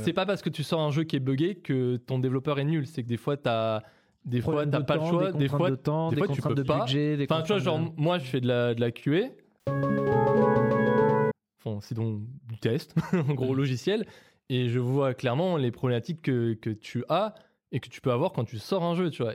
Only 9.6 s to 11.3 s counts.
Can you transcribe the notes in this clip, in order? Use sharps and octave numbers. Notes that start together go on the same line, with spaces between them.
C#3 C#5
C#5
G#3
C#5
G#4
B2 A4
C#5
A3 B4
C#5
B2 C#5
C#5
A3
B4
D3 A4
B4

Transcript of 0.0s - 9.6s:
c'est pas parce que tu sors un jeu qui est buggé que ton développeur est nul. C'est que des fois, t'as des fois, t'as de pas temps, le choix. Des Des fois, de temps, des des fois, tu peux de pas. budget, des enfin, tu vois, genre, de- moi, je fais de la, de la QA.